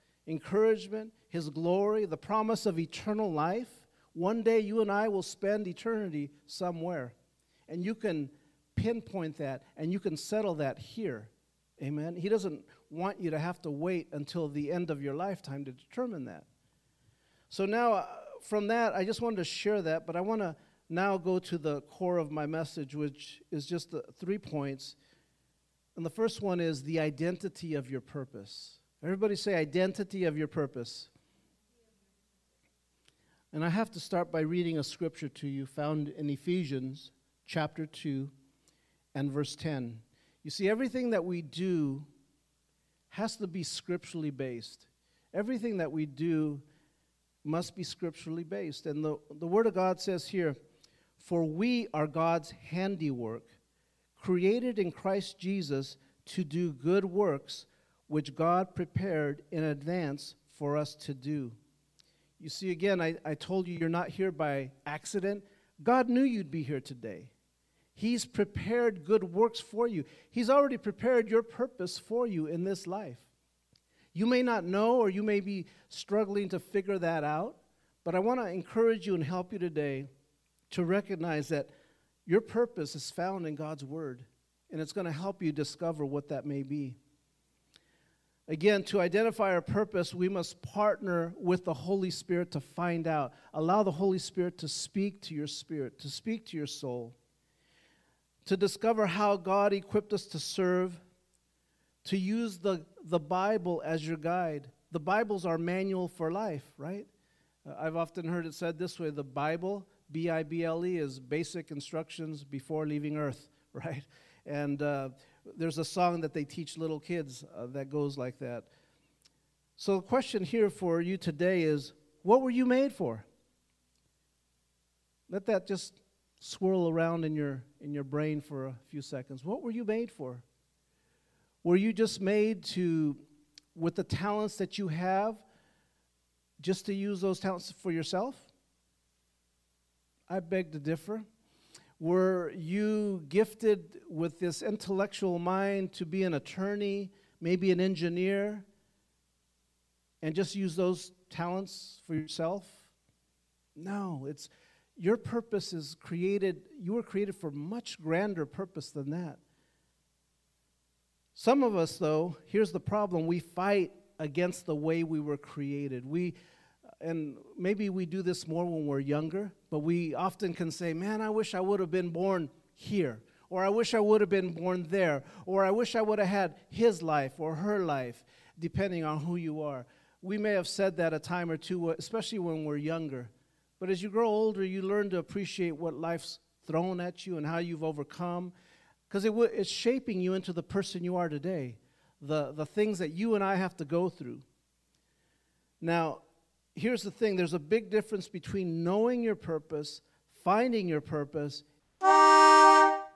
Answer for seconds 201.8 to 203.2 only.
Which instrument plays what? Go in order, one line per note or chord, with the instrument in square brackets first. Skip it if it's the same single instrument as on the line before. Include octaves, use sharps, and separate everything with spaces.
[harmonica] D#4 G4